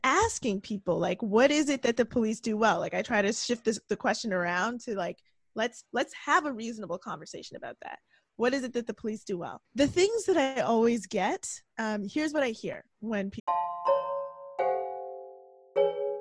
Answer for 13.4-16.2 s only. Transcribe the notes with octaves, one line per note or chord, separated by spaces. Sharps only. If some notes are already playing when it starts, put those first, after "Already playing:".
F5 A5 C6
C#5 A#5 C6
G4 A4 C5 F5 F#5 G#5
G#4 B4 C#5 G#5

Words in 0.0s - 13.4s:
asking people like what is it that the police do well? Like I try to shift this, the question around to like let's let's have a reasonable conversation about that. What is it that the police do well? The things that I always get, um, here's what I hear when